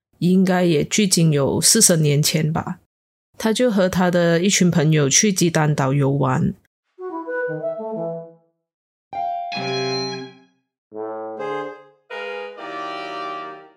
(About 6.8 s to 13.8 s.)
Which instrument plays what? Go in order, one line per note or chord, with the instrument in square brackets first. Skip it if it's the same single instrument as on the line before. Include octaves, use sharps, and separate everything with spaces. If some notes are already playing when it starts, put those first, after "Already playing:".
[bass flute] F#4
E4
B4
D#3
E5
A3
E3
[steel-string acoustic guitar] F5 G5
[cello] C3 C4 [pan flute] F#3 [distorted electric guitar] G#5
[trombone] A2
[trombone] D3 [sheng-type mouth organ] G#4 C5
[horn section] G#3 G#4 A#4 B4 D#5 F5
D#3 F#3 A#3 E4 G4 D5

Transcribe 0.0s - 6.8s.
应该也距今有四十年前吧。他就和他的一群朋友去鸡蛋岛游玩，